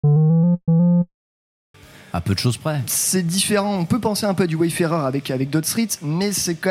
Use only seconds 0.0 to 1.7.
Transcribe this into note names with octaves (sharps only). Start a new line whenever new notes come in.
D3
D#3
E3
F3
E3
F3